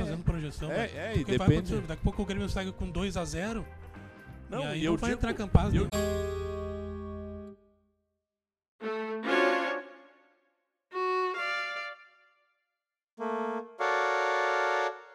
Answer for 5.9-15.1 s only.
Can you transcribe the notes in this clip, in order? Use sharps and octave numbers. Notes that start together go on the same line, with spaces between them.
G1 E2 G#3 G4 G#4 C#6
A3
C#4 D4 F4 F#4 C5 C#5
F#4
D5 F5
A3 A#3
F#4 A4 A#4 C#5 D5 F5